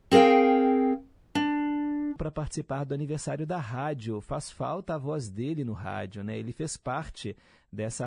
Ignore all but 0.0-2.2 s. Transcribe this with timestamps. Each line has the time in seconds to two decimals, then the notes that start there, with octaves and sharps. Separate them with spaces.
0.11 C4 G#4 A#4 F5 G5
1.35 D4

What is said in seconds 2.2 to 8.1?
para participar do aniversário da rádio. Faz falta a voz dele no rádio, né? Ele fez parte dessa